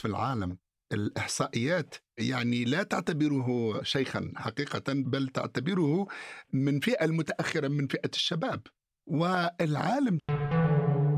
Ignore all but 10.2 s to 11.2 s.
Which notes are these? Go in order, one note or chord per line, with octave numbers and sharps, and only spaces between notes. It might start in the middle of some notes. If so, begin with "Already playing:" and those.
D3
E3
D3
C#3
D3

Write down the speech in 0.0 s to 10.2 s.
في العالم. الإحصائيات يعني لا تعتبره شيخا حقيقة بل تعتبره من فئة المتأخرة من فئة الشباب. والعالم